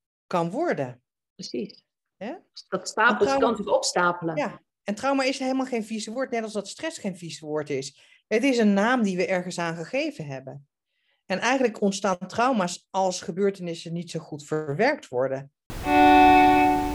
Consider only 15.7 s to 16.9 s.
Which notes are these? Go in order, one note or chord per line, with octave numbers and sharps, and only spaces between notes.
D4 F#4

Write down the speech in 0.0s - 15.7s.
kan worden. Precies. Ja? Dat stapelt kan zich opstapelen. Ja, en trauma is helemaal geen vieze woord, net als dat stress geen vieze woord is. Het is een naam die we ergens aan gegeven hebben. En eigenlijk ontstaan trauma's als gebeurtenissen niet zo goed verwerkt worden.